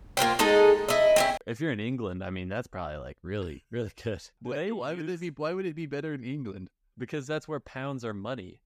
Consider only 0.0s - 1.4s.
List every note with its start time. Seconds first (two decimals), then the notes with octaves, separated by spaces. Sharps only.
0.17 A#3 F4 C5 G5
0.39 G#3 D#4 G#4 A4
0.88 E4 D#5
1.16 C4 C#4 E4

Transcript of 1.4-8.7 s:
If you're in England, I mean, that's probably like really, really good. Why, why would it be? Why would it be better in England? Because that's where pounds are money.